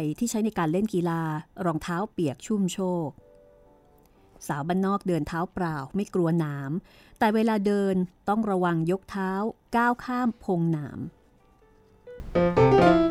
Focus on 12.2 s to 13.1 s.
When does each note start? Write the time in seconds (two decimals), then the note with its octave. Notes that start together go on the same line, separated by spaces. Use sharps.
12.35 F3
12.57 C3 A4
12.71 G4
12.78 F3 F4
12.86 E4